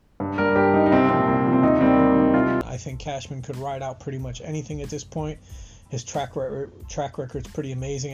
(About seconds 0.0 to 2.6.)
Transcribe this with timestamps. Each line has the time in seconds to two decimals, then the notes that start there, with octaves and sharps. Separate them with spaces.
0.20 G2
0.38 G3 A#4
0.56 G2 G4
0.73 G3 D#4
0.86 D#4
0.91 C2 C4
1.09 A#2 F3 C4
1.28 C2
1.45 A#2 F3
1.53 C4
1.63 D#2 D#4
1.80 D#3 G3 C4
1.99 D#2
2.16 D#3 G3
2.34 C2 F4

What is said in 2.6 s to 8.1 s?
I think Cashman could ride out pretty much anything at this point. His track record track record's pretty amazing.